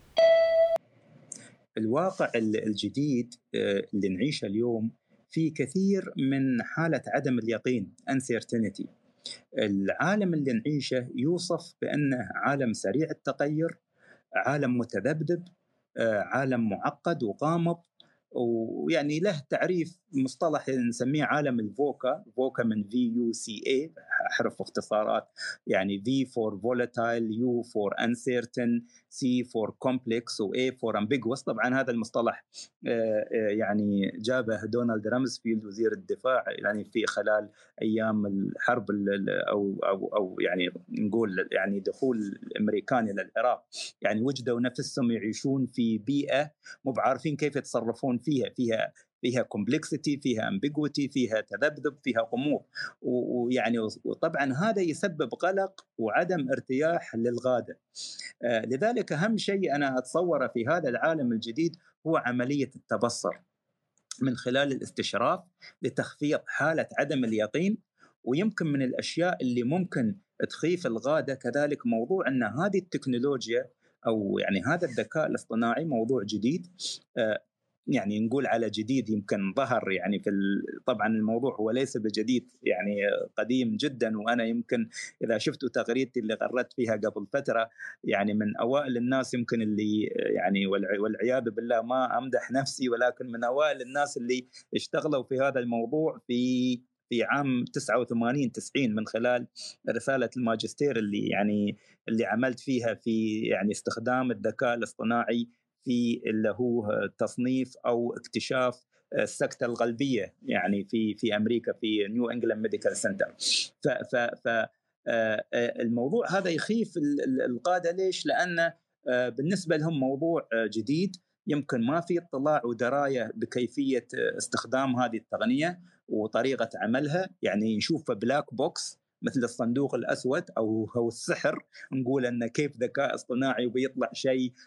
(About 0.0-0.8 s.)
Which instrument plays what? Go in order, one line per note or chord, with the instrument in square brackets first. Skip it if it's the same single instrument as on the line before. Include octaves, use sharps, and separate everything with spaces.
[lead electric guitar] E5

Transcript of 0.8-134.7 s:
الواقع الجديد آه، اللي نعيشه اليوم في كثير من حالة عدم اليقين uncertainty. العالم اللي نعيشه يوصف بأنه عالم سريع التغير عالم متذبذب آه، عالم معقد وغامض. ويعني له تعريف مصطلح نسميه عالم ال VUCA VUCA من V U C A حرف اختصارات يعني V for volatile U for uncertain C for complex و A for ambiguous طبعا هذا المصطلح آه، آه، يعني جابه دونالد رامسفيلد وزير الدفاع يعني في خلال أيام الحرب أو أو أو يعني نقول يعني دخول الأمريكان إلى العراق. يعني وجدوا نفسهم يعيشون في بيئة مو بعارفين كيف يتصرفون فيها فيها فيها complexity فيها ambiguity فيها تذبذب فيها غموض. ويعني وطبعا هذا يسبب قلق وعدم ارتياح للقادة. آه لذلك أهم شيء أنا اتصوره في هذا العالم الجديد هو عملية التبصر من خلال الاستشراف لتخفيض حالة عدم اليقين ويمكن من الأشياء اللي ممكن تخيف الغادة كذلك موضوع أن هذه التكنولوجيا أو يعني هذا الذكاء الاصطناعي موضوع جديد. آه، يعني نقول على جديد يمكن ظهر يعني في طبعا الموضوع هو ليس بجديد يعني قديم جدا وأنا يمكن إذا شفتوا تغريدتي اللي غردت فيها قبل فترة يعني من أوائل الناس يمكن اللي يعني والعياذ بالله ما أمدح نفسي ولكن من أوائل الناس اللي اشتغلوا في هذا الموضوع في في عام 89 90 من خلال رسالة الماجستير اللي يعني اللي عملت فيها في يعني استخدام الذكاء الاصطناعي في اللي هو تصنيف أو اكتشاف السكتة القلبية يعني في في أمريكا في New England Medical Center ف آه، آه، الموضوع هذا يخيف القادة. ليش؟ لأن آه، بالنسبة لهم موضوع جديد. يمكن ما في اطلاع ودراية بكيفية استخدام هذه التقنية وطريقة عملها. يعني نشوفه black box مثل الصندوق الأسود أو هو السحر. نقول انه كيف ذكاء اصطناعي وبيطلع شيء